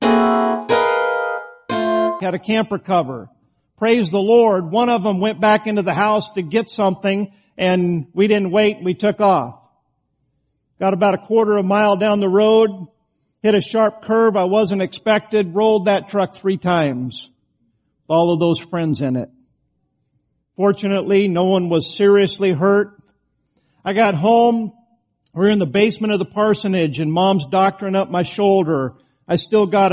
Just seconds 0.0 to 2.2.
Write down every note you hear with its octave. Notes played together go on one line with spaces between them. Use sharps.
A#3 C4 E4 F#4 G#4 A4
G#4 A#4 B4 D#5 F5
A3 F4 C5